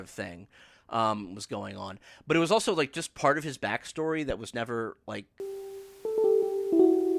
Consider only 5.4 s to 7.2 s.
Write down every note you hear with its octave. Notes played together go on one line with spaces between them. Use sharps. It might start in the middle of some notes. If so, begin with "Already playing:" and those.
Already playing: G4
A4
A4
G4
G4
E4
F#4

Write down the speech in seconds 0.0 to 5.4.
of thing um, was going on. But it was also like just part of his backstory that was never like.